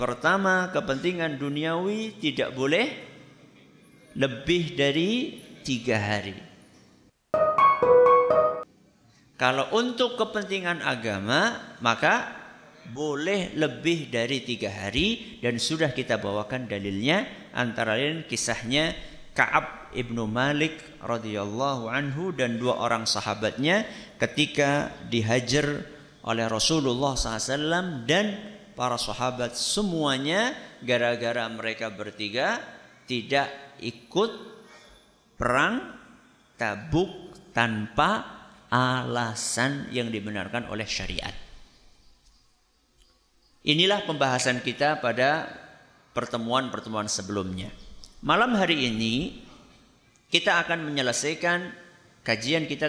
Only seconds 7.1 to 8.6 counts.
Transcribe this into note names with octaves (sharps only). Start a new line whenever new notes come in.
D#5
C#6
B4
C#6
D#5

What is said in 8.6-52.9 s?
Kalau untuk kepentingan agama maka boleh lebih dari tiga hari dan sudah kita bawakan dalilnya antara lain kisahnya Ka'ab ibnu Malik radhiyallahu anhu dan dua orang sahabatnya ketika dihajar oleh Rasulullah SAW dan para sahabat semuanya gara-gara mereka bertiga tidak ikut perang Tabuk tanpa alasan yang dibenarkan oleh syariat. Inilah pembahasan kita pada pertemuan-pertemuan sebelumnya. Malam hari ini kita akan menyelesaikan kajian kita